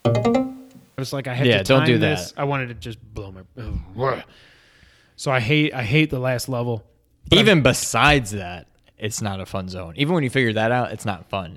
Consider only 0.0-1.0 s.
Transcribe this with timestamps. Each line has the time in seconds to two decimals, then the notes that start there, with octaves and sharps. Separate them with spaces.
0.05 A#2
0.15 G#3
0.25 A#3
0.35 C4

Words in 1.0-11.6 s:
was like, I had Yeah, to don't time do this. that. I wanted to just blow my. So I hate, I hate the last level. Even besides that, it's not a fun zone. Even when you figure that out, it's not fun.